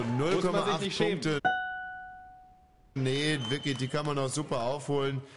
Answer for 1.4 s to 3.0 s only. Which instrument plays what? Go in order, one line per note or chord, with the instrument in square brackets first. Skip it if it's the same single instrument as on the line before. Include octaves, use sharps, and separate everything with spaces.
[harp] F#5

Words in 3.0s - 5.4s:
Nee, wirklich, die kann man auch super aufholen.